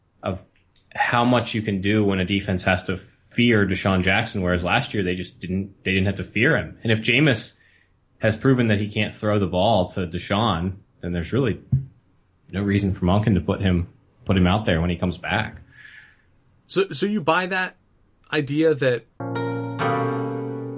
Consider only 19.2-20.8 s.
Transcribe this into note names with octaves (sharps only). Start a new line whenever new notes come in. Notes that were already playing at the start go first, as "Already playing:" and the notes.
Already playing: A#2 F3 C#4
A#4
B2 G3 A#3 C#4 A4